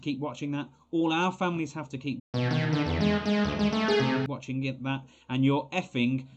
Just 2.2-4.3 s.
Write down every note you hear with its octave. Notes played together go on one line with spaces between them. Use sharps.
B2
D#3
D3
E2
G#3
G#3
D2
G#3
A3
G#4
C3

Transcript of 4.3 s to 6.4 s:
watching it, that. And you're effing